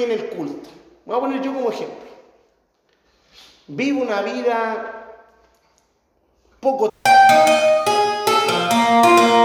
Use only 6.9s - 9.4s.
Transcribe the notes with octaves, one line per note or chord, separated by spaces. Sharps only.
G5
D#4
D#5
G#4
A4
F3
A#3
F4
A#3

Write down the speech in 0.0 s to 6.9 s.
en el culto. Voy a poner yo como ejemplo. Vivo una vida poco